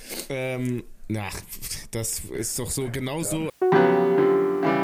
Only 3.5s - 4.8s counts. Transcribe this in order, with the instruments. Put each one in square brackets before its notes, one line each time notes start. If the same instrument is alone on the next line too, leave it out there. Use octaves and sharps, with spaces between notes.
[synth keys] F#4
[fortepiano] F2 C#3 F#3 B3 [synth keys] G4
[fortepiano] F#2 D3 F3
C#3 E3 G3